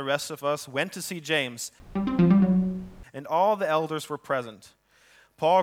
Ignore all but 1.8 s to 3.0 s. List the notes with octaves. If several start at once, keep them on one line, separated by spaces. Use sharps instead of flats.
G3
C4
F3
G3
F#3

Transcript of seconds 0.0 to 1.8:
rest of us went to see James,